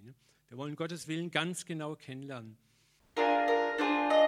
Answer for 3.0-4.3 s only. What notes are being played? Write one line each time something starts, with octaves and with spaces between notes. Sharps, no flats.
D4 F4 G#4 A#4
A#4
D4 F4 G#4 C5
D#5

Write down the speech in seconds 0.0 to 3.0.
Ne? Wir wollen Gottes Willen ganz genau kennenlernen.